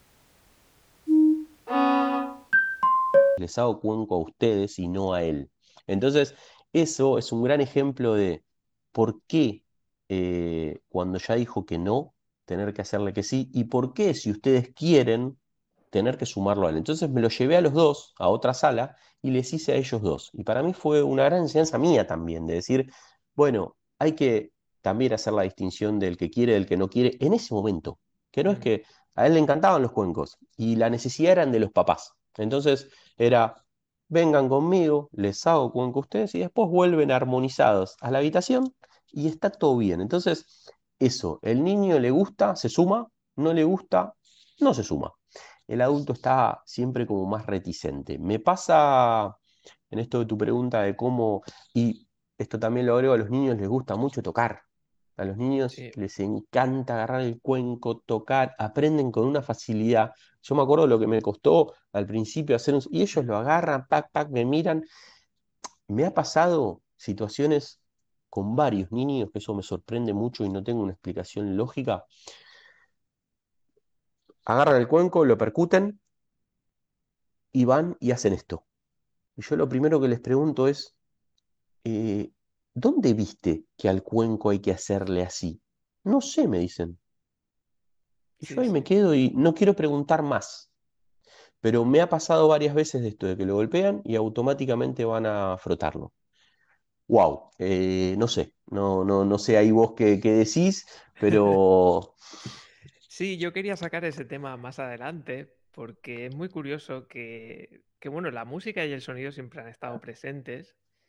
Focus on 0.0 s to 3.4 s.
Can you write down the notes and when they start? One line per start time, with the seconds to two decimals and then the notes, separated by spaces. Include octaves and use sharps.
1.08 D#4
1.69 B3 C#4
2.53 G6
2.83 C6
3.14 C#5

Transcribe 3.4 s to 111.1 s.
les hago cuenco a ustedes y no a él. Entonces, eso es un gran ejemplo de por qué eh, cuando ya dijo que no, tener que hacerle que sí, y por qué si ustedes quieren, tener que sumarlo a él. Entonces me lo llevé a los dos a otra sala y les hice a ellos dos. Y para mí fue una gran enseñanza mía también, de decir, bueno, hay que también hacer la distinción del que quiere y del que no quiere en ese momento. Que no es que a él le encantaban los cuencos y la necesidad eran de los papás. Entonces era, vengan conmigo, les hago cuenco a ustedes y después vuelven armonizados a la habitación y está todo bien. Entonces, eso, el niño le gusta, se suma, no le gusta, no se suma. El adulto está siempre como más reticente. Me pasa en esto de tu pregunta de cómo, y esto también lo agrego, a los niños les gusta mucho tocar. A los niños les encanta agarrar el cuenco, tocar, aprenden con una facilidad. Yo me acuerdo lo que me costó al principio hacer un... Y ellos lo agarran, pac, pac, me miran. Me ha pasado situaciones con varios niños, que eso me sorprende mucho y no tengo una explicación lógica. Agarran el cuenco, lo percuten y van y hacen esto. Y yo lo primero que les pregunto es, eh, ¿dónde viste que al cuenco hay que hacerle así? No sé, me dicen. Y yo ahí me quedo y no quiero preguntar más. Pero me ha pasado varias veces de esto, de que lo golpean y automáticamente van a frotarlo. wow, eh, no sé, no, no, no sé ahí vos qué, qué decís, pero Sí, yo quería sacar ese tema más adelante porque es muy curioso que, que, bueno, la música y el sonido siempre han estado presentes